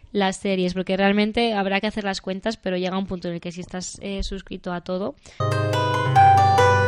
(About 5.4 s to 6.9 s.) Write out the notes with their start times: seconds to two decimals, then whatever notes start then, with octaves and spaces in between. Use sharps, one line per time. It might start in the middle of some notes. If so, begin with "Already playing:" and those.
Already playing: G#2 C3 D#5
5.52 C5
5.73 B4
5.94 C6
6.05 C3
6.15 G2 B2 G5
6.37 D5
6.58 G2 B4